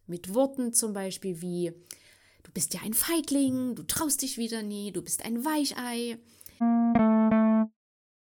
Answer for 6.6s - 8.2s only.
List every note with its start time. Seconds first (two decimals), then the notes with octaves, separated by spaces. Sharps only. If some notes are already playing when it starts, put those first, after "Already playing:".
Already playing: A#3
6.95 A#3
6.99 A3
7.31 A3